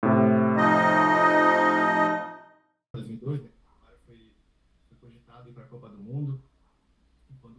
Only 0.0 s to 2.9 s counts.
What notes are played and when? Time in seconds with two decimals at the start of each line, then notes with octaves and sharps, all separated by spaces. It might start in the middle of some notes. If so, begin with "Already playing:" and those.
0.03 A2 C3
0.57 F3 D#4 D#5